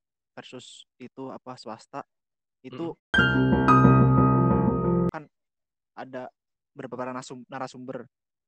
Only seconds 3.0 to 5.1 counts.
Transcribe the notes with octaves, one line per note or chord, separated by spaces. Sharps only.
G6
C2 F6
C3
C2
C3 D#6
C2
C2
C2
F3
C2
C2
F3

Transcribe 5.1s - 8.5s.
kan ada beberapa narasum narasumber.